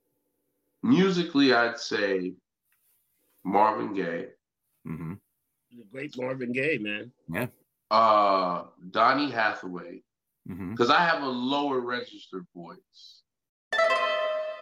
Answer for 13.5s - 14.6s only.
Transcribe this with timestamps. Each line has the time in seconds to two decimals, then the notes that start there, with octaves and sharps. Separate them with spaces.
13.73 A5
13.78 E5
13.84 D#5
13.90 C5
13.96 D#5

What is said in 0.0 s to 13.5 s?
musically, I'd say Marvin Gaye, hmm the great Marvin Gaye, man. Yeah. Uh, Donny Hathaway, hmm because I have a lower registered voice.